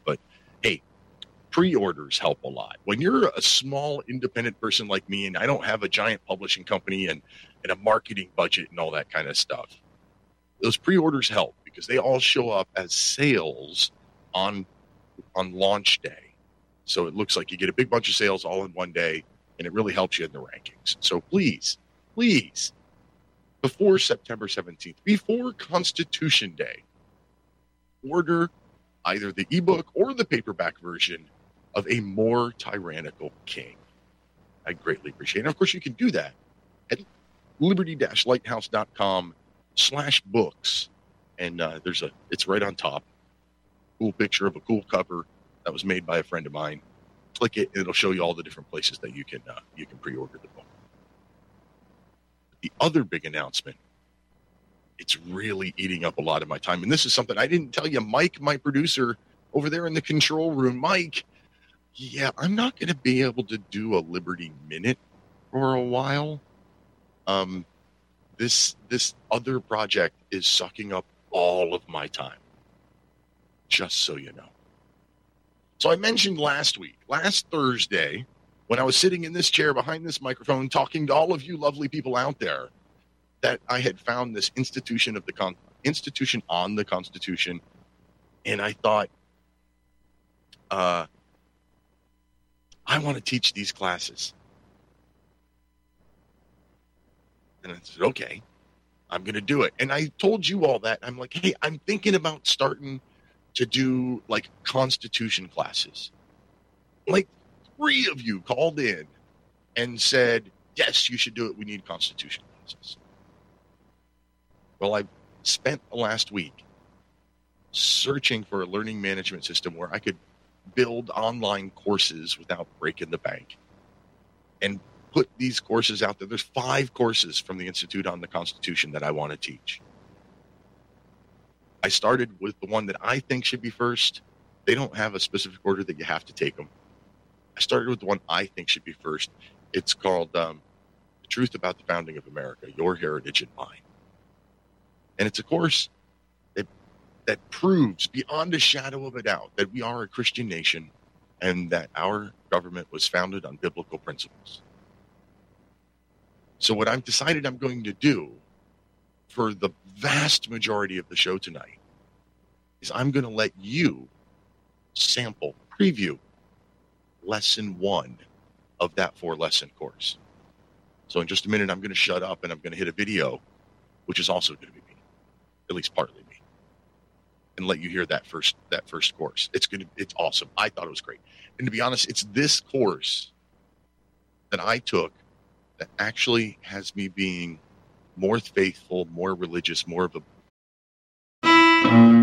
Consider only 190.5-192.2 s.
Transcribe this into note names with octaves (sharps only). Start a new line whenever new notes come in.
E4
A#2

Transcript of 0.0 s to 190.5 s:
But hey, pre orders help a lot. When you're a small independent person like me and I don't have a giant publishing company and, and a marketing budget and all that kind of stuff, those pre orders help because they all show up as sales on on launch day. So it looks like you get a big bunch of sales all in one day and it really helps you in the rankings. So please, please, before September 17th, before Constitution Day, order either the ebook or the paperback version of A More Tyrannical King. I greatly appreciate it. And of course, you can do that at liberty-lighthouse.com slash books. And uh, there's a, it's right on top. Cool picture of a cool cover that was made by a friend of mine click it, it'll show you all the different places that you can uh, you can pre-order the book. The other big announcement, it's really eating up a lot of my time, and this is something I didn't tell you. Mike, my producer over there in the control room, Mike. Yeah, I'm not going to be able to do a Liberty Minute for a while. Um, this this other project is sucking up all of my time. Just so you know. So I mentioned last week, last Thursday, when I was sitting in this chair behind this microphone talking to all of you lovely people out there, that I had found this institution of the con- institution on the Constitution, and I thought, uh, I want to teach these classes. And I said, okay, I'm going to do it. And I told you all that. I'm like, hey, I'm thinking about starting to do like constitution classes. Like three of you called in and said, yes, you should do it. We need constitutional classes. Well, I spent the last week searching for a learning management system where I could build online courses without breaking the bank and put these courses out there. There's five courses from the Institute on the Constitution that I want to teach. I started with the one that I think should be first. They don't have a specific order that you have to take them. I started with the one I think should be first. It's called um, The Truth About the Founding of America Your Heritage and Mine. And it's a course that, that proves beyond a shadow of a doubt that we are a Christian nation and that our government was founded on biblical principles. So, what I've decided I'm going to do for the vast majority of the show tonight is I'm going to let you sample, preview lesson one of that four lesson course. So in just a minute, I'm going to shut up and I'm going to hit a video, which is also going to be me, at least partly me, and let you hear that first that first course. It's going to it's awesome. I thought it was great, and to be honest, it's this course that I took that actually has me being more faithful, more religious, more of a